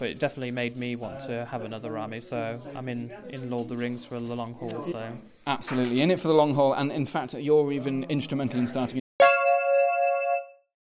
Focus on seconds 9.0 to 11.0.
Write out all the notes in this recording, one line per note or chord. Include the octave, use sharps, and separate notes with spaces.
C#5 F5 E7